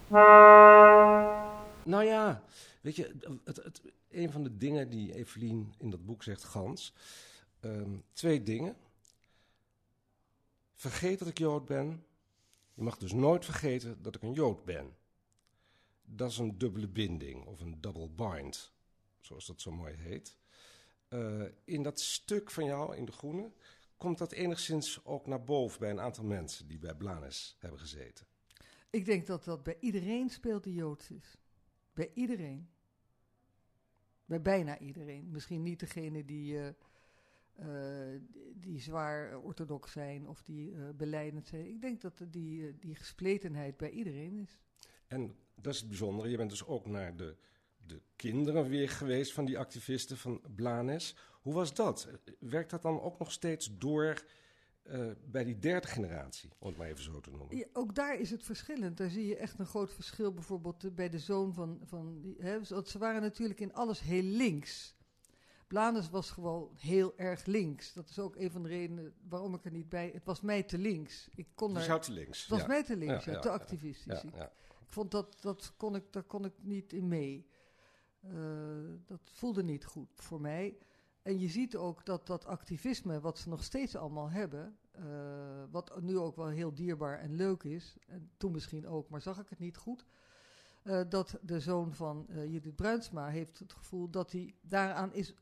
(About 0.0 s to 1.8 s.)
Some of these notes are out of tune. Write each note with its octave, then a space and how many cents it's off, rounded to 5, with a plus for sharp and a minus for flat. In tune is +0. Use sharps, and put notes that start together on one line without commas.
G#3 +20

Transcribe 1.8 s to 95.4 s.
Nou ja, weet je, het, het, een van de dingen die Evelien in dat boek zegt, Gans... Um, twee dingen. Vergeet dat ik Jood ben. Je mag dus nooit vergeten dat ik een Jood ben. Dat is een dubbele binding, of een double bind, zoals dat zo mooi heet. Uh, in dat stuk van jou in De Groene komt dat enigszins ook naar boven bij een aantal mensen die bij Blanes hebben gezeten? Ik denk dat dat bij iedereen speelt die Joods is. Bij iedereen. Bij bijna iedereen. Misschien niet degene die, uh, uh, die zwaar orthodox zijn of die uh, beleidend zijn. Ik denk dat die, die gespletenheid bij iedereen is. En dat is het bijzondere. Je bent dus ook naar de, de kinderen weer geweest van die activisten van Blanes. Hoe was dat? Werkt dat dan ook nog steeds door uh, bij die derde generatie, om het maar even zo te noemen. Ja, ook daar is het verschillend. Daar zie je echt een groot verschil bijvoorbeeld bij de zoon van... van die, hè, ze waren natuurlijk in alles heel links. Blanes was gewoon heel erg links. Dat is ook een van de redenen waarom ik er niet bij... Het was mij te links. Ik kon het was te links. Het was ja. mij te links, ja, ja, te activistisch. Ik, ja. ik vond dat, dat kon ik, daar kon ik niet in mee. Uh, dat voelde niet goed voor mij. En je ziet ook dat dat activisme, wat ze nog steeds allemaal hebben, uh, wat nu ook wel heel dierbaar en leuk is, en toen misschien ook, maar zag ik het niet goed, uh, dat de zoon van uh, Judith Bruinsma heeft het gevoel dat hij daaraan is